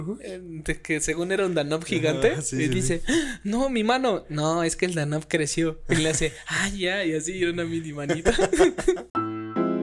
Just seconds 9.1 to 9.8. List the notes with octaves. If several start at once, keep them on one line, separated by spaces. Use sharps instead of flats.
A2 E6
F3 G#3 C4 E4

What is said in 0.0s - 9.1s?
eh, de que según era un Danop gigante, Ajá, sí, y sí, dice, "Ah, no, mi mano, no, es que el Danop creció, y le hace, ah, ya, y así una mini manita.